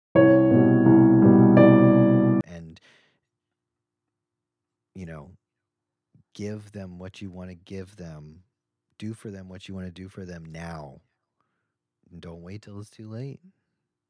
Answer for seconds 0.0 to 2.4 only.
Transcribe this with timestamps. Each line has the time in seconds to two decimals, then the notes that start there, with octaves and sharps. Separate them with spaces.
0.15 C2 C#5
0.51 B2 G3
0.86 C2
1.22 B2 G3
1.57 C2 D5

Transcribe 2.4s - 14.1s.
and you know, give them what you want to give them. Do for them what you want to do for them now. And don't wait till it's too late.